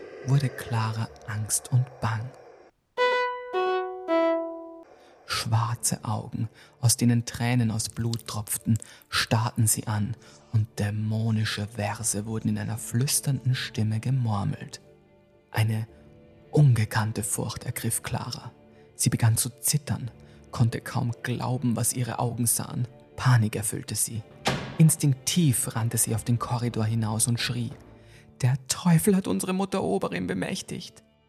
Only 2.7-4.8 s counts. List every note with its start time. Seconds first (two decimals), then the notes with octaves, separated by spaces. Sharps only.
2.98 B4
3.53 F#4
4.09 E4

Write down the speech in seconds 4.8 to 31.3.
Schwarze Augen, aus denen Tränen aus Blut tropften, starrten sie an und dämonische Verse wurden in einer flüsternden Stimme gemurmelt. Eine ungekannte Furcht ergriff Clara. Sie begann zu zittern, konnte kaum glauben, was ihre Augen sahen. Panik erfüllte sie. Instinktiv rannte sie auf den Korridor hinaus und schrie. Der Teufel hat unsere Mutter Oberin bemächtigt.